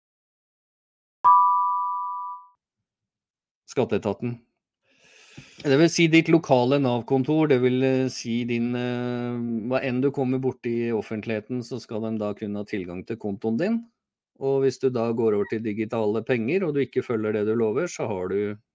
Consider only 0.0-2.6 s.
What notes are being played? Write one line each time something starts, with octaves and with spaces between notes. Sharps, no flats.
B5 D6